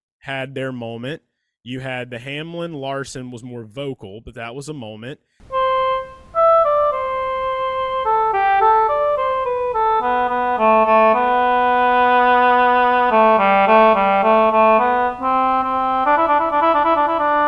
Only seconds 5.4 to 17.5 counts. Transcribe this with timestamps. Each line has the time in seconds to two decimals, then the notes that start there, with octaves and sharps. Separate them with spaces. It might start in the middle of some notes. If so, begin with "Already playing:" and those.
5.53 C5
6.36 E5
6.65 D5
6.92 C5
8.05 A4
8.33 G4
8.61 A4
8.89 D5
9.17 C5
9.46 B4
9.74 A4
10.02 B3
10.29 B3
10.59 A3
10.85 A3
11.15 B3
13.11 A3
13.39 G3
13.67 A3
13.95 G3
14.23 A3
14.52 A3
14.79 B3
15.21 C4
15.63 C4
16.06 D4
16.18 E4
16.28 D4
16.40 E4
16.51 D4
16.62 E4
16.74 D4
16.85 E4
16.96 D4
17.08 E4
17.19 D4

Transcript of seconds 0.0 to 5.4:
had their moment. You had the hamlin larson was more vocal but that was a moment.